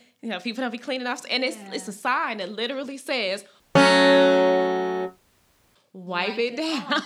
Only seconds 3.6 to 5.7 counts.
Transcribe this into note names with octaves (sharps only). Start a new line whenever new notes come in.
F#3 A3 C#4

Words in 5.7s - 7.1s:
wipe, wipe it, it down.